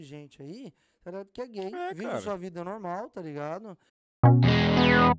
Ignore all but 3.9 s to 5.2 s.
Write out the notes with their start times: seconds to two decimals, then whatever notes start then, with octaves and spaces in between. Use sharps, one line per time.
4.23 B2 C#4
4.44 E2 G#3
4.77 B3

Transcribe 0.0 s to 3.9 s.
gente aí, tá ligado? Que é gay, É, vive cara. sua vida normal, tá ligado?